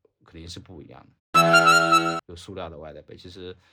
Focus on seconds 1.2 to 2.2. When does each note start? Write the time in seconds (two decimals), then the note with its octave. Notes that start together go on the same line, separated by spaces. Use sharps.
1.34 E2 E6
1.53 F6
1.65 E6
1.72 F6
1.91 E6